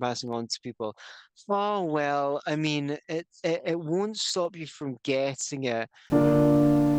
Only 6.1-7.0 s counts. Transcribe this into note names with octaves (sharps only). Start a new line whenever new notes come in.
D3 A#3 D4 F4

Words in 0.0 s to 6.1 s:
passing on to people. Oh, well, I mean, it it, it won't stop you from getting it,